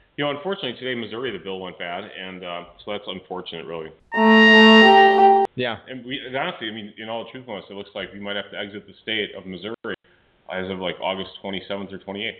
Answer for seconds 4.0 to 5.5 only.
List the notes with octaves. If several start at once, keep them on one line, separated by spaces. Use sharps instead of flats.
A3 A#5
A3
G4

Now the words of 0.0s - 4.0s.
you know, unfortunately today Missouri the bill went bad, and uh, so that's unfortunate, really.